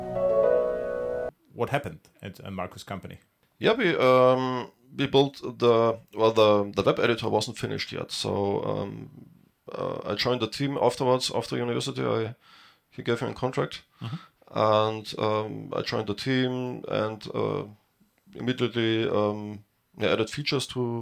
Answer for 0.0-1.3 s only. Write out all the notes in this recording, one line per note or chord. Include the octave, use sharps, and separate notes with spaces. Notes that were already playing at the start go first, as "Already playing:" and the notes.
Already playing: B2 F#3 D#5 F#5
C#5 E5
A4 C#5
B4 D#5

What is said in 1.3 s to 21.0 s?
what happened at Markus company? yeah. We um, we built the well the the web editor wasn't finished yet, so um, uh, I joined the team afterwards after university. I he gave me a contract, and um, I joined the team and uh, immediately um, yeah, added features to